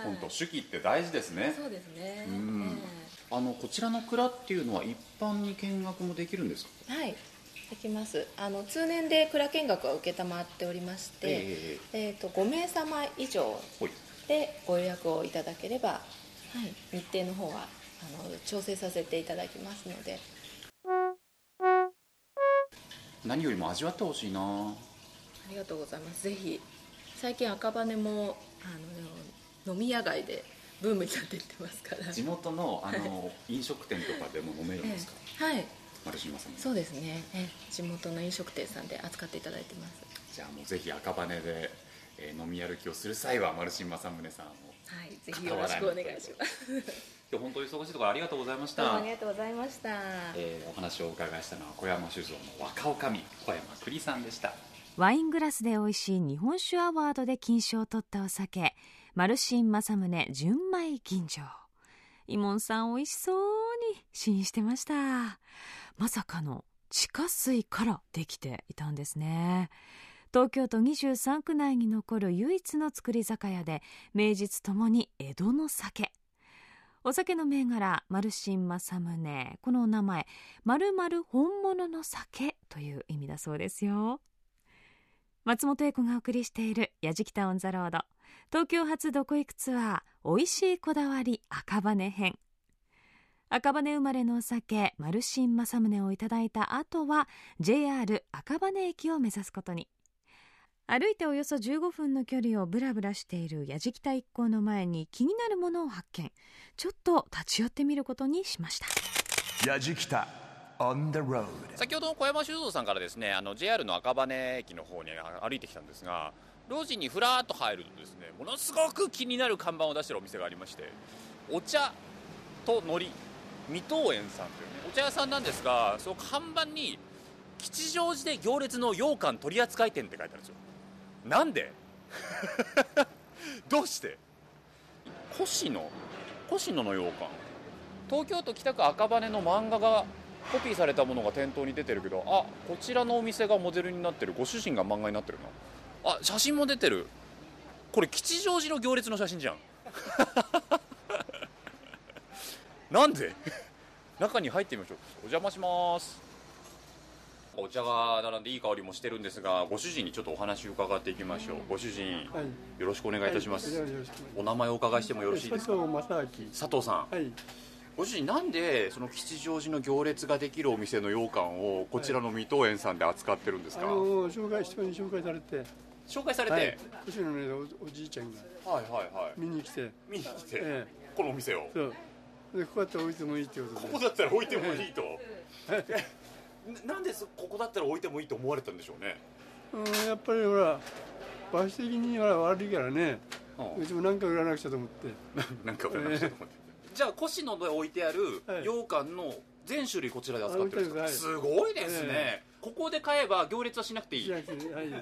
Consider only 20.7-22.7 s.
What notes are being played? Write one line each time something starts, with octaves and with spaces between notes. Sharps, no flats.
F#4
F#4
C#5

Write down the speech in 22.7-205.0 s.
何よりも味わってほしいな。ありがとうございます。ぜひ最近赤羽もあの飲み屋街でブームになっていってますから。地元のあの飲食店とかでも飲めるんですか、ええ。はい。丸島さんそうですね、ええ。地元の飲食店さんで扱っていただいてます。じゃあもうぜひ赤羽で、えー飲み歩きをする際は丸島正宗さんをはい。ぜひよろしくお願いします。今日本当に忙しいところありがとうございました。どうもありがとうございました、えーお話をお伺いしたのは小山酒造の若女将小山栗さんでした。ワイングラスで美味しい日本酒アワードで金賞を取ったお酒マルシン正宗純米吟醸。イモンさん美味しそうに試飲してました。まさかの地下水からできていたんですね。東京都23区内に残る唯一の造り酒屋で 名実ともに江戸の酒。お酒の銘柄マルシン正宗。このお名前〇〇本物の酒という意味だそうですよ。松本英子がお送りしている「やじきたオン・ザ・ロード」東京発どこ行くツアー「おいしいこだわり赤羽編」赤羽生まれのお酒マルシン正宗をいただいた後は JR 赤羽駅を目指すことに。歩いておよそ15分の距離をブラブラしている矢敷田一行の前に気になるものを発見。ちょっと立ち寄ってみることにしました。やじきた on the road 先ほどの小山修造さんからですねあの JR の赤羽駅の方に歩いてきたんですが 路地にふらっと入るとですねものすごく気になる看板を出してるお店がありましてお茶と海苔水戸園さんというねお茶屋さんなんですがその看板に吉祥寺で行列の羊羹取扱店って書いてあるんですよ。なんで？どうして？越野越野の羊羹。東京都北区赤羽の漫画がコピーされたものが店頭に出てるけどあこちらのお店がモデルになってる。ご主人が漫画になってるなあ写真も出てる。これ吉祥寺の行列の写真じゃん。なんで？中に入ってみましょう。お邪魔します。お茶が並んでいい香りもしてるんですがご主人にちょっとお話伺っていきましょう。ご主人、はい。よろしくお願いいたします、はいお名前をお伺いしてもよろしいですか？佐藤正明。佐藤さん、はい。ご主人なんでその吉祥寺の行列ができるお店の羊羹をこちらの水戸園さんで扱ってるんですか、紹介人に紹介されて紹介されて、はい。星野のおおじいちゃんが。はい、はいはい。見に来て。見に来て、えこのお店を。そう。でここだったら置いてもいいってことで。ここだったら置いてもいいと。ななんでそここだったら置いてもいいと思われたんでしょうね、うんやっぱりほら場所的にほら悪いからね。うんうちも何か売らなくちゃと思って。なんか俺の人と思って。じゃあ越野で置いてあるはい。羊羹の全種類こちらで扱ってるんですか、す。ごいですね、えここで買えば行列はしなくていい。